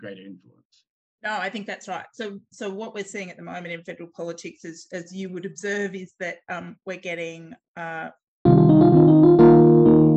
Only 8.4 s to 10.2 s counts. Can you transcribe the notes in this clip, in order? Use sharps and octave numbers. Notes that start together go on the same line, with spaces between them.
C3 D#3 G3 D#4 F4
F4
D#4
F4
D#3 C4 D#4 F4
D#4
F4
D#3 A#3 D#4 F4 A#4
D#3 A#3 D#4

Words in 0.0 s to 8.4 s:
greater influence. No, I think that's right. So, so what we're seeing at the moment in federal politics, is, as you would observe, is that um, we're getting, uh,